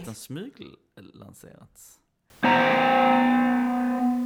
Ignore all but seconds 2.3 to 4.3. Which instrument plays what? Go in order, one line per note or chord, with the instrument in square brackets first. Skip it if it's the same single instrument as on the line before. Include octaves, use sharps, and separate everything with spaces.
[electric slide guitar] B3 C5 A#5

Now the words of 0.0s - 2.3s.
Att den smyglanserats.